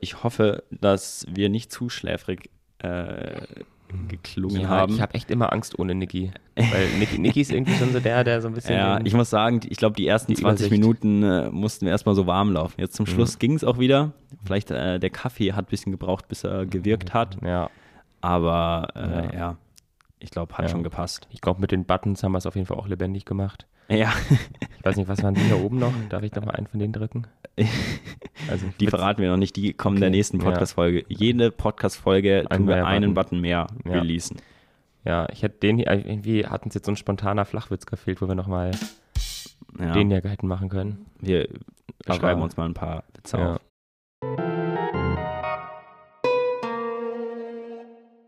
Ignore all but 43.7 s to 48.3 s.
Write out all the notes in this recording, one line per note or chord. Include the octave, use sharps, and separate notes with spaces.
C3 A4 B4
E3 F3 A4 E5 F5 G5
G4 G#4 A#4 F#5 G#5 A#5
E2 C3 G3 A4 C6 F6
D#5 F#5 A#5
D#5 F5 F#5 A#5 C#6 D#6
B4
A#3